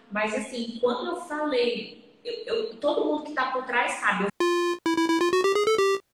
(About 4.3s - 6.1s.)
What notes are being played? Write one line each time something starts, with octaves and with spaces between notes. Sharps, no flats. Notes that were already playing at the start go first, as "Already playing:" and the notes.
F4
E4
E4
E4
F4
F#4
G4
G#4
A4
G4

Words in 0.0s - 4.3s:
mas assim, quando eu falei eu, eu, todo mundo que está por trás sabe, eu